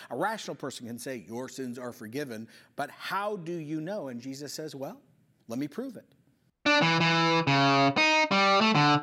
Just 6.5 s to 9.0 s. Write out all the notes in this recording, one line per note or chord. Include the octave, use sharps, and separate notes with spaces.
D4
E3
E3
C#3
D#4
G3
A3
D3